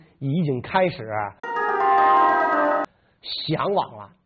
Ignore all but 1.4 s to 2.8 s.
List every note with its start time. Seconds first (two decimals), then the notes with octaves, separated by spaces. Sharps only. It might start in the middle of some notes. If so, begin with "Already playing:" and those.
1.43 A#4
1.56 G#4
1.68 G4
1.80 F4
1.98 D#4
2.16 D#4
2.29 D#4
2.40 D#4
2.52 D4
2.65 D#4